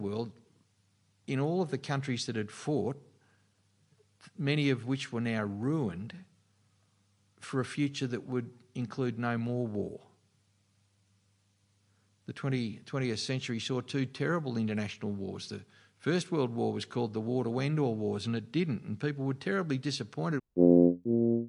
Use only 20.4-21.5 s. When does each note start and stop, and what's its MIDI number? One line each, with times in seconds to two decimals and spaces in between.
20.57 20.87 41
21.05 21.40 46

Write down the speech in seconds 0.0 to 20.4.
world in all of the countries that had fought, many of which were now ruined, for a future that would include no more war. The 20, 20th century saw two terrible international wars. The First World War was called the War to End All Wars, and it didn't, and people were terribly disappointed